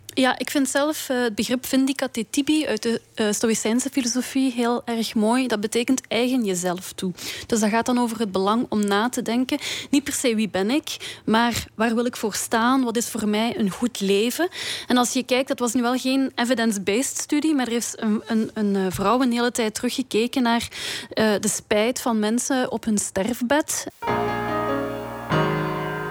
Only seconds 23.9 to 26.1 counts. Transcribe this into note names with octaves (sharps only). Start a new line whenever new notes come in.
A#4
A#1 A#2 G#3 G#4
G#4
D#4
C#4
G#1 G#2 D#3 F#3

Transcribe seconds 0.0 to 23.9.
Ja, ik vind zelf uh, het begrip vindicate tibi uit de uh, Stoïcijnse filosofie heel erg mooi. Dat betekent eigen jezelf toe. Dus dat gaat dan over het belang om na te denken. Niet per se wie ben ik, maar waar wil ik voor staan? Wat is voor mij een goed leven? En als je kijkt, dat was nu wel geen evidence-based studie, maar er is een, een, een vrouw een hele tijd teruggekeken naar de spijt van mensen op hun sterfbed.